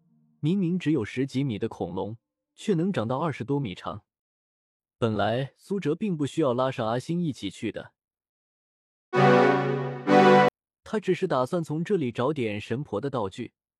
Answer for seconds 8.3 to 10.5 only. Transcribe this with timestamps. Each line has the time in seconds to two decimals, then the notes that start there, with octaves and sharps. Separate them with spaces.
9.12 C#3 G3 B3 F#4
10.06 D3 G3 B3 F#4 B4